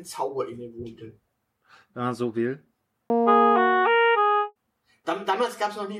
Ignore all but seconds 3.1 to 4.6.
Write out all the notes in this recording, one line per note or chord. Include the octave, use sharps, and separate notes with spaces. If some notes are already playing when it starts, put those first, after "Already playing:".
Already playing: A#3
G#4
F#4
A#4
G#4